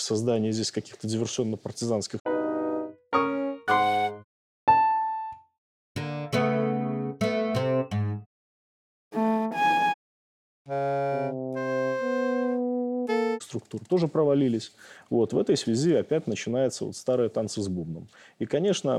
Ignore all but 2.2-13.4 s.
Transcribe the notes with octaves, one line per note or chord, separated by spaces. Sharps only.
G2 B2 D#4 B4
C#4 A#4 C#6 D#6
G#2 F#5 C6 D6 F#6
A5
D3 A#3
C#3 A3 B3
A3 B3
C3 C4
G#2
A3
G#5
C#3
C3
C5
B3
A#3 A4